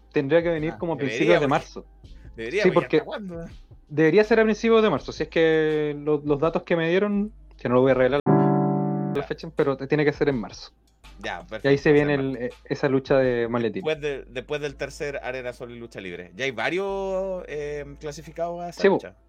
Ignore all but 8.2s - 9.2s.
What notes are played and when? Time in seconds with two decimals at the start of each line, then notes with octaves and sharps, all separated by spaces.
8.26 D3 G3 C#4 E4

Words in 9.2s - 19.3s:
la fecha, pero tiene que ser en marzo. Ya, perfecto. Y ahí se viene el- eh, esa lucha de maletín. Después, de- después del tercer Arena Solo y Lucha Libre. Ya hay varios eh, clasificados a esa Sí, lucha.